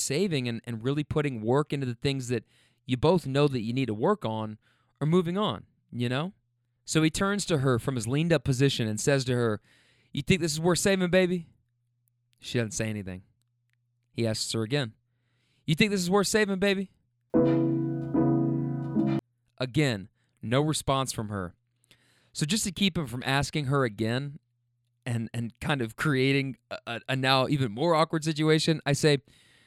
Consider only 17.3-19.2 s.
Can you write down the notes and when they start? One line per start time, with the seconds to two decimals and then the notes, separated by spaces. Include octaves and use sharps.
17.34 C#3 E3 B3 E4 B4
18.14 C#3 E3 B3 E4 B4
18.95 C#3 E3 G#3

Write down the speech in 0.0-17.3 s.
saving and, and really putting work into the things that you both know that you need to work on or moving on, you know? So he turns to her from his leaned up position and says to her, You think this is worth saving, baby? She doesn't say anything. He asks her again, You think this is worth saving, baby?